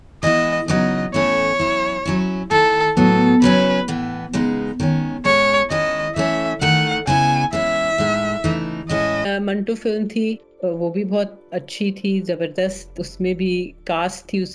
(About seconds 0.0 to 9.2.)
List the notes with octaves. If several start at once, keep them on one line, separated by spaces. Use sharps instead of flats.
E3 G#3 B3 E4 D#5
C#3 F#3 B3 D#4 D#5
A2 E3 A3 C#4 E4 C#5
F#3 C#4 E4
F#3 C#4 E4
D#3 A3 E4 A4
A2 F#3 B3 A4
C#3 F#3 C#4 E4 B4
A2 E3 B3
C#3 G#3 B3 D#4
D#3 G#3 C#4
A2 G#3 C#4 C#5
D#3 G#3 C#4 E4 D#5
E3 A3 C#4 E5
D#3 A3 D#4 F#5
C#3 G#3 B3 E4 G#5
E3 G#3 C#4 E4 E5
A2 G#3 D#4
C#3 E3 A3 D#4
A2 G#3 C#4 E4 D#5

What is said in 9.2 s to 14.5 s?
منٹو فلم تھی وہ بھی بہت اچھی تھی، زبردست، اس میں بھی کاسٹ تھی اس